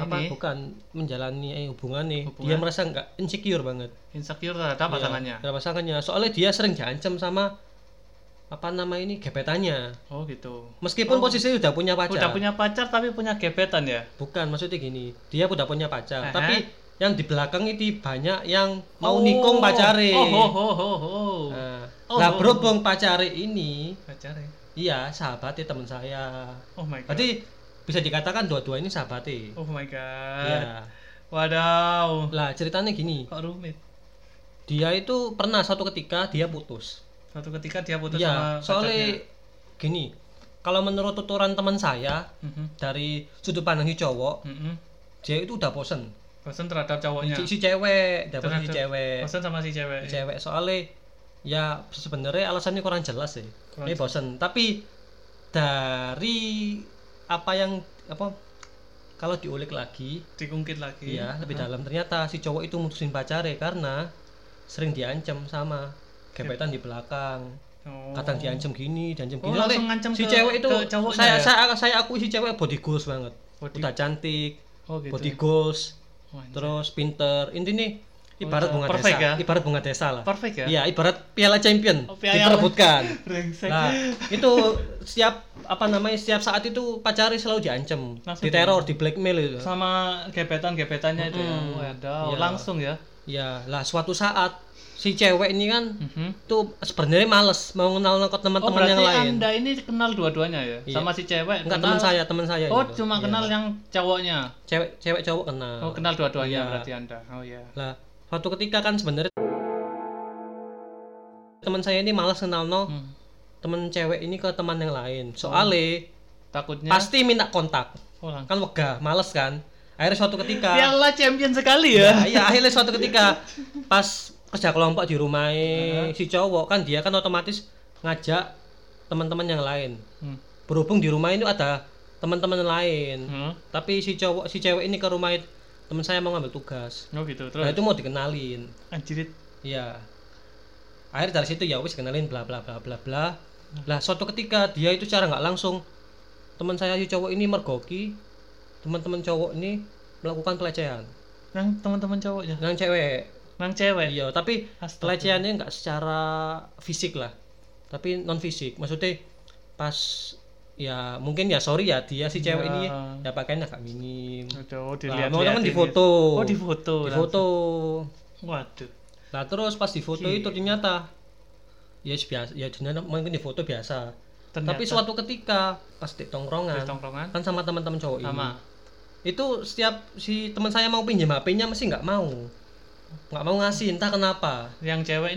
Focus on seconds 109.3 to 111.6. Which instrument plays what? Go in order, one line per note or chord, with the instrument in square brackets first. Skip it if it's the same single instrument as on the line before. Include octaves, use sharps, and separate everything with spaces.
[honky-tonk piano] A3 B3 E4 F4 G#4 A4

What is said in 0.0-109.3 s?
apa ini bukan menjalani eh, hubungan nih, Hubungan. dia merasa nggak insecure banget. insecure terhadap Iya, pasangannya. terhadap pasangannya. Soalnya dia sering diancam sama apa nama ini gebetannya. Oh gitu. Meskipun posisinya udah punya pacar. Udah punya pacar tapi punya gebetan ya? Bukan, maksudnya gini, dia udah punya pacar, Aha. tapi yang di belakang itu banyak yang mau Oh. nikung pacare. Oh, oh, oh, oh, oh. Nah, Oh, lah oh. berhubung pacare ini, Pacare. iya sahabatnya teman saya. Oh my god. Berarti bisa dikatakan dua-dua ini sahabatnya. Oh my god. Iya. Wadaw. Lah ceritanya gini, Kok rumit? dia itu pernah suatu ketika dia putus. Suatu ketika dia putus Iya, sama soalnya pacarnya. gini, kalau menurut tuturan teman saya Mhm. dari sudut pandang si cowok, Mhm. dia itu udah bosen. Bosan terhadap cowoknya. Si, si cewek, bosen si cewek. Bosan sama si cewek. Si cewek soalnya ya sebenarnya alasannya kurang jelas sih. Kurang Ini bosen, tapi dari apa yang apa kalau diulik lagi Dikungkit lagi. Iya, lebih dalam ternyata si cowok itu mutusin pacare karena sering diancam sama gebetan di belakang. Oh. Kadang diancam gini, diancam Oh, gini. langsung ngancam si ke- cewek itu ke cowoknya saya ya? saya saya akui si cewek body goals banget. Body- Udah cantik, Oh gitu. body goals, Wah, anjir. terus pinter. Intinya ibarat bunga perfect desa, ya? ibarat bunga desa lah. Perfect ya? Iya, ibarat piala champion Oh, piala- diperebutkan. Nah, itu setiap apa namanya setiap saat itu pacari selalu diancam, diteror, di blackmail itu. sama gebetan-gebetannya itu ya. Mm-mm. Waduh, Iya. langsung ya. Ya, lah suatu saat si cewek ini kan Mhm. tuh sebenarnya males mau kenal ke Oh, teman-teman berarti yang lain. Anda ini kenal dua-duanya ya? Iya. Sama si cewek? Enggak kenal- teman saya, teman saya. Oh, itu. cuma Iya. kenal yang cowoknya. cewek cewek cowok kenal. Oh, kenal dua-duanya Iya. berarti Anda. Oh iya. Lah, suatu ketika kan sebenarnya